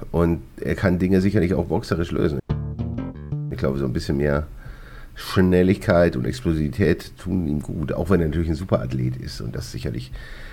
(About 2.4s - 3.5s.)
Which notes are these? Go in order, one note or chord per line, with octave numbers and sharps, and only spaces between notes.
D2 A2 D3
E2 A#2
F1 E2 C4
D2
D3